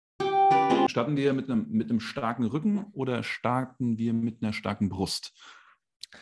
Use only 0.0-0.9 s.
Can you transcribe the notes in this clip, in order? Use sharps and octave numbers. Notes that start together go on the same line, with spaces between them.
G4
C#4 B4 D5
G#3 C4 C#4 F4